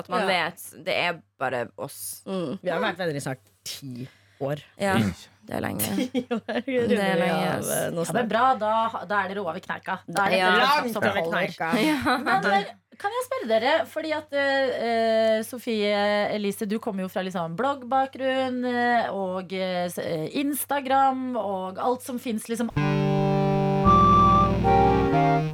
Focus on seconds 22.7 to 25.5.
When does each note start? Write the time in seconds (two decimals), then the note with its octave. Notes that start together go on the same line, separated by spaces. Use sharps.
22.77 D3 G3
23.85 B1 G#2 F3 D6
24.64 C#4 G4 A#4 G5
25.13 D#3 F5